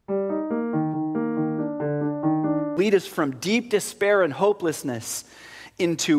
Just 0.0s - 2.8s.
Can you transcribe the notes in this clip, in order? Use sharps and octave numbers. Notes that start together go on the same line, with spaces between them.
G3
D#4
A#3
D#3
D#3
A#3
D#3
D4
D3
D4
D#3
D4